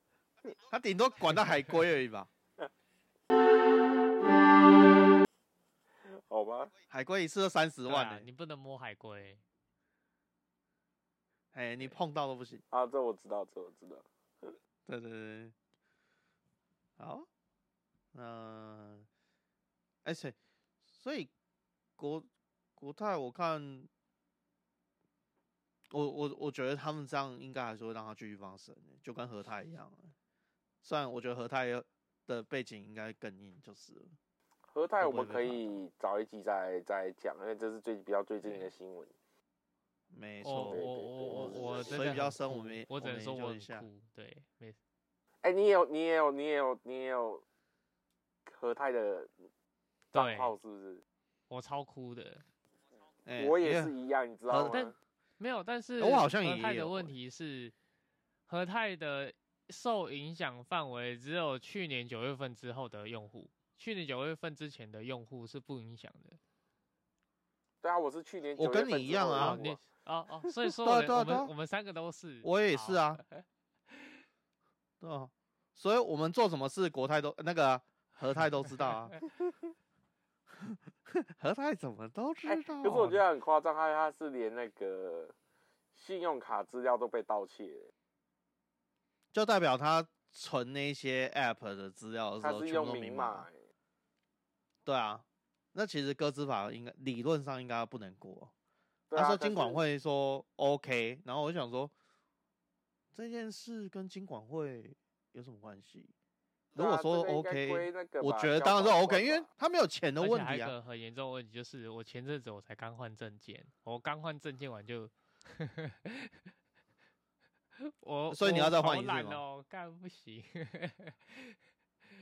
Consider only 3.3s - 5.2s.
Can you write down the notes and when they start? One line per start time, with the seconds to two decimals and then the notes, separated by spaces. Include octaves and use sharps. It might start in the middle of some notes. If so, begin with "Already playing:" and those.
Already playing: C4 F#4 A4
4.22 G3 D4 G4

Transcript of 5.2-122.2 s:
好吧，海龟一次都三十对万呢、啊你不能摸海龟。哎、你碰到都不行。啊，这我知道，这我知道。对对对，好，嗯，而且，所以国国泰，我看，我我我觉得他们这样应该还是会让他继续放生的，就跟和泰一样啊。虽然我觉得和泰的背景应该更硬，就是了和泰我们可以早一集再再讲，因为这是最比较最近的新闻。没错。我我我水比较深我酷们我只能说研究一下对，没哎，你也有，你也有，你也有，你也有和泰的账，号是不是？我超酷的。哎我也是一样，你知道和吗？没有，但是我好像也和泰的问欸题是，和泰的受影响范围只有去年九月份之后的用户，去年九月份之前的用户是不影响的。对啊，我是去年我跟9月份你一样啊你 哦哦，所以说 我们我们三个都是，我也是。啊，对啊，所以我们做什么事，国泰都那个啊和泰都知道啊。和泰怎么都知哎，道、啊？可是我觉得很夸张，他他是连那个信用卡资料都被盗窃了，就代表他存那些 App 的资料的时候，全部是用明都码 对啊，那其实歌资法应该理论上应该不能过。他说金管会说 OK，然后我就想说 这件事跟金管会有什么关系？如果说 OK，、我吧觉得当然是 OK，因为他没有钱的问题啊。有一个很严重的问题就是，我前阵子我才刚换证件，我刚换证件完就，我所以你要再换一次我好懒吗哦，干不行。